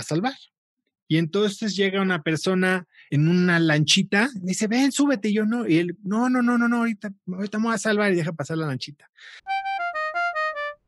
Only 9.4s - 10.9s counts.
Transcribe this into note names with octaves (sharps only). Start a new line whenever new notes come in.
G5
G5
F5
D#5
F5
D#5
D5